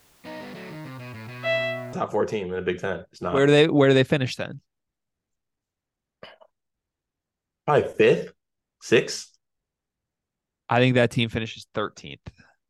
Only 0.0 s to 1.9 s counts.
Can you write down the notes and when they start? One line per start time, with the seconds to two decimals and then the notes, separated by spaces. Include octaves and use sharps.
0.25 B3 D#4
0.40 G3 B3
0.55 F#3 A3
0.70 D#3
0.85 C3
0.99 B2
1.14 A2
1.28 B2
1.44 E5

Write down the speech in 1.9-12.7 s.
top four team in the Big Ten. It's not. Where do they Where do they finish then? Probably fifth, sixth. I think that team finishes thirteenth.